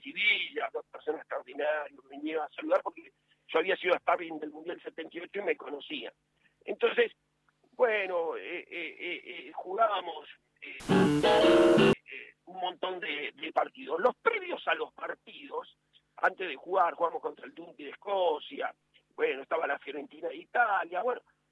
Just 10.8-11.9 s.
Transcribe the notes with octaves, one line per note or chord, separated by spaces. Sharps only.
A#2 D3 F#3 G4 G#5
D3
A4 B4 D#5 E5 G#5
E4 F4 A#4 C#5 D#5
D#3 A3 D4 F4 G4 B4